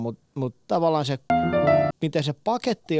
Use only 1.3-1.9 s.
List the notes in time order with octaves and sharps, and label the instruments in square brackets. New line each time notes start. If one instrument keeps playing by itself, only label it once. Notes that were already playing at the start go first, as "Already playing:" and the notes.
Already playing: [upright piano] E2 F5
F3
D5
D3
E5